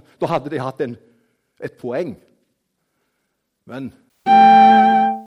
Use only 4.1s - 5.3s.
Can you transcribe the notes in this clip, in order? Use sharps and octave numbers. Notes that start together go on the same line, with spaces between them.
A3 G5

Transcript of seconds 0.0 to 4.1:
da hadde de hatt en, et poeng. Men